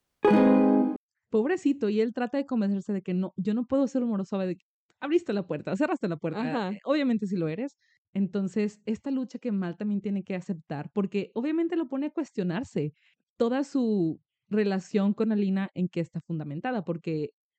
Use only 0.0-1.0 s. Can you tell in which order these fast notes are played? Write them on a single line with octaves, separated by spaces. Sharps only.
G#4 B4 G#3 D#4 C4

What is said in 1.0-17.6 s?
Pobrecito, y él trata de convencerse de que no, yo no puedo ser de que abriste la puerta, cerraste la puerta. Ajá. Obviamente si lo eres. Entonces, esta lucha que Mal también tiene que aceptar, porque obviamente lo pone a cuestionarse toda su relación con Alina en que está fundamentada, porque